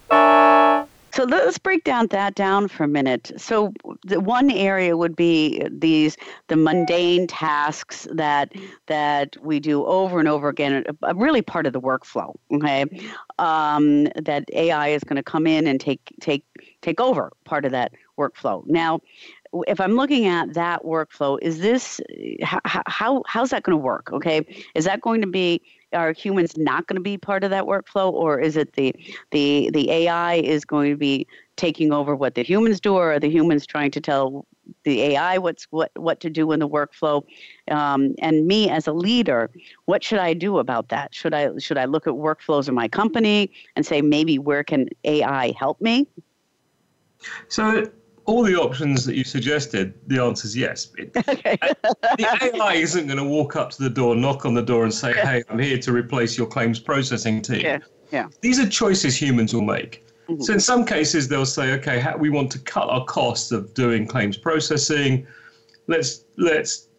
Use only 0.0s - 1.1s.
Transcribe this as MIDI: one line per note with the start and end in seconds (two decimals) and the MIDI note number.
0.10 0.76 62
0.10 0.76 70
0.10 0.76 73
0.10 0.76 76
0.10 0.76 80